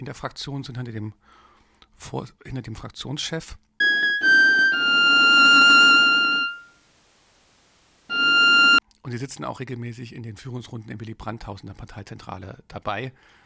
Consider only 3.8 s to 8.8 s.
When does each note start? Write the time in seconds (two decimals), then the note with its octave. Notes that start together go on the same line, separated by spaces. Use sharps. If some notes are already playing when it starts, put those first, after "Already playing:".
Already playing: G#6
4.23 G6
4.79 F6
8.16 F6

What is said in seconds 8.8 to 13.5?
Und sie sitzen auch regelmäßig in den Führungsrunden im Willy Brandt-Haus in der Parteizentrale dabei.